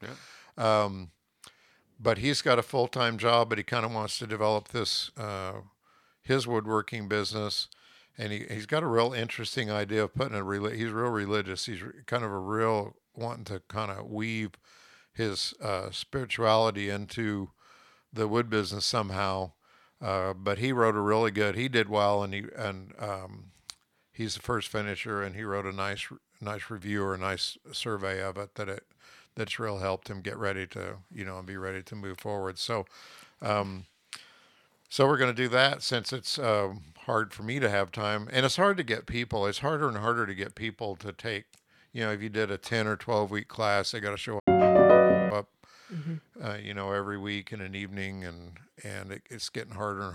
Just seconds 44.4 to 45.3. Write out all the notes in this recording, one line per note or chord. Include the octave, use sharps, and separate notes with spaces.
F#3 F5
D#5
F#3 D5
B4 D#5
F#3